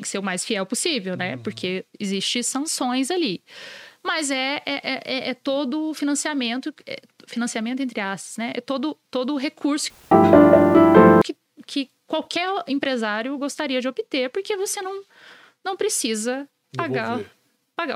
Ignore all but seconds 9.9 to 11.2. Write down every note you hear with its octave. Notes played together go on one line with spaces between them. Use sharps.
G2 F3 A3 E4 G4
D4 F4
D4
E4
G2 F3 A3 A4 C5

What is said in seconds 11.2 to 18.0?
que, que qualquer empresário gostaria de obter, porque você não, não precisa pagar, Devolver. pagar